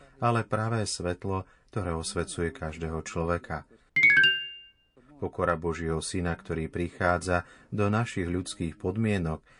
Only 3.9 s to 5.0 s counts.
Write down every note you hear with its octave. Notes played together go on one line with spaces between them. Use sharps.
C7
C#7
G#6
G6
F7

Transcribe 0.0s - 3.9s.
ale pravé svetlo, ktoré osvecuje každého človeka.